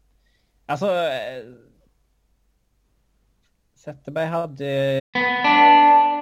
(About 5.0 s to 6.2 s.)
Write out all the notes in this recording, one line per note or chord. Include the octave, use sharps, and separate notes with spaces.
B3
D4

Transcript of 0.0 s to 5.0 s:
Alltså... Zetterberg hade